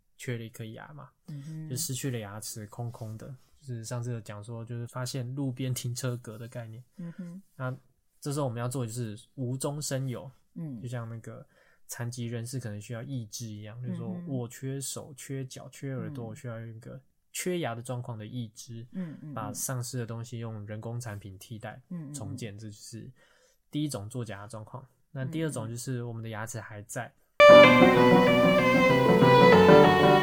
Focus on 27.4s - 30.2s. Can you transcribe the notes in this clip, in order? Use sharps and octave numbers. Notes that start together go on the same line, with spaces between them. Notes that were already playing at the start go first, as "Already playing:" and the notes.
Already playing: D5
B2 G3 D4
B2 C5
F#3 C4 F#4
B2 B4
F#3 C4 F#4
B2 D5
F#3 C4
B2 C5
F#3 C4
C3 B4
F#3 A3
C3 B4
F#3 A3
F#2 A4
D3 G3
F#2 F#4
D3 G3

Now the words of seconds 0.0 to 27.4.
缺了一颗牙嘛，嗯哼，就失去了牙齿，空空的。就是上次有讲说，就是发现路边停车格的概念。嗯哼，那这时候我们要做的就是无中生有，嗯就像那个残疾人士可能需要义肢一样，就是说我缺手、缺脚、缺耳朵，嗯我需要一个缺牙的状况的义肢，嗯嗯，把丧失的东西用人工产品替代嗯嗯重建，这就是第一种作假的状况。那第二种就是我们的牙齿还在，